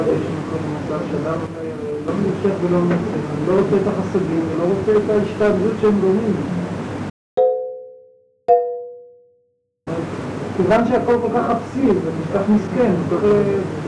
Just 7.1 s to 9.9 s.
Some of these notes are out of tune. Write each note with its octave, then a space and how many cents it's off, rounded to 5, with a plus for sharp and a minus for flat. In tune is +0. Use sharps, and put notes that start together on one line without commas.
A4 +0 C5 -45 F#5 -30
B4 -20 F5 +0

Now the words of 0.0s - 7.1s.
באיזשהו מקום למצב שאדם אומר, לא נמשך ולא מנצח, אני לא רוצה את החסדים ולא רוצה את ההשתעבדות שהם גורמים.